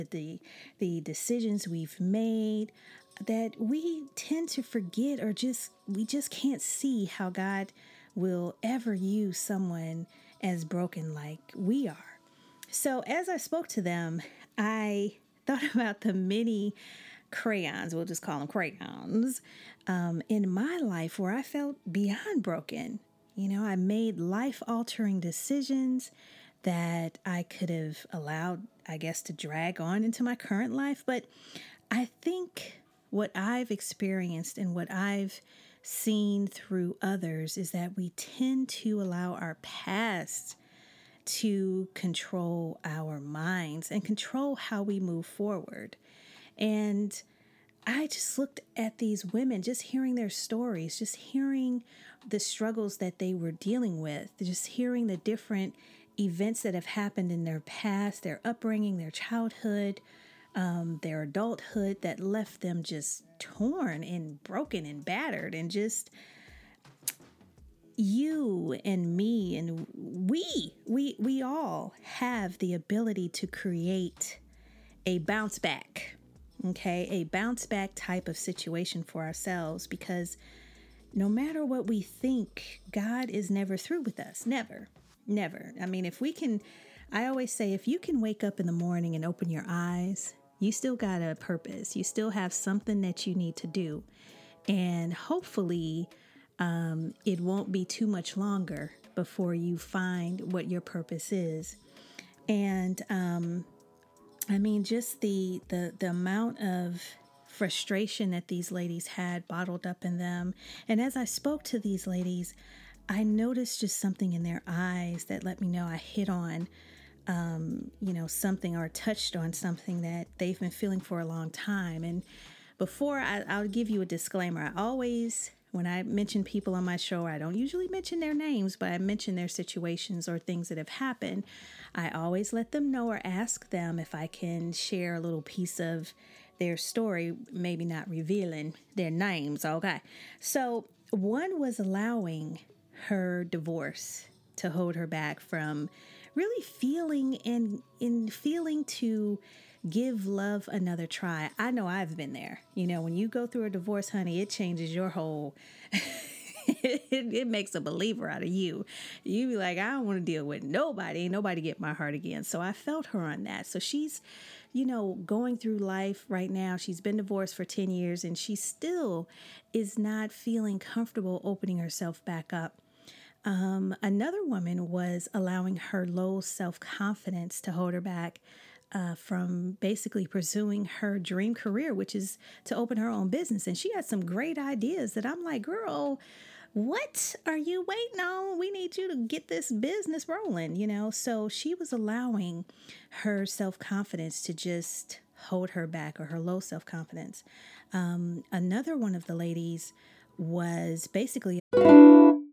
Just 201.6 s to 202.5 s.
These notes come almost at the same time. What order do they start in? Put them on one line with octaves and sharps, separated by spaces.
B4 F#4 F5 E4 D4